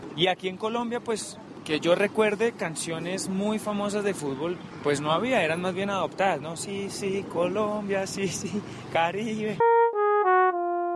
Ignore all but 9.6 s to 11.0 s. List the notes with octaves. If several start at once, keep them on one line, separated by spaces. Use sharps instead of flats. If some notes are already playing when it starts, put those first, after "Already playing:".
Already playing: A#4
G#4
F#4
F4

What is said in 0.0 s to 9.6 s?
y aquí en Colombia, pues que yo recuerde canciones muy famosas de fútbol, pues no había, eran más bien adoptadas, ¿no? Sí, sí, Colombia, sí, sí, Caribe.